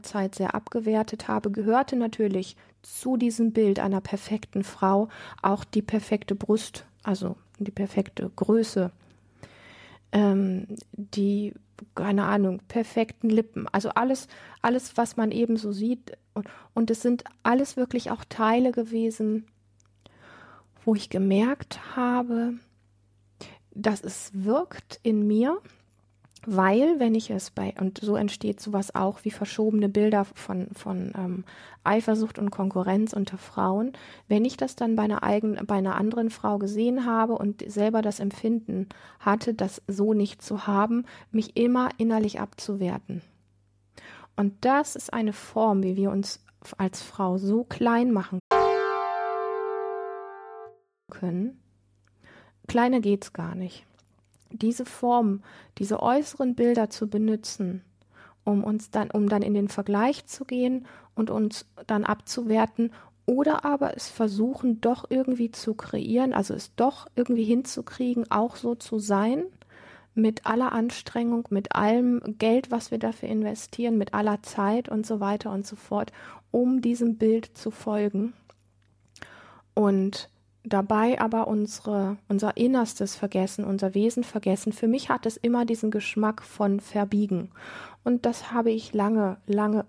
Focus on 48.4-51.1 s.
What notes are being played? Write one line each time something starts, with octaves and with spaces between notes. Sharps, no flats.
G4 A4 F5 G5 C6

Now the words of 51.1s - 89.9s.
können. Kleiner geht's gar nicht diese Form, diese äußeren Bilder zu benutzen, um uns dann, um dann in den Vergleich zu gehen und uns dann abzuwerten oder aber es versuchen doch irgendwie zu kreieren, also es doch irgendwie hinzukriegen, auch so zu sein, mit aller Anstrengung, mit allem Geld, was wir dafür investieren, mit aller Zeit und so weiter und so fort, um diesem Bild zu folgen. Und dabei aber unsere, unser Innerstes vergessen, unser Wesen vergessen. Für mich hat es immer diesen Geschmack von Verbiegen. Und das habe ich lange, lange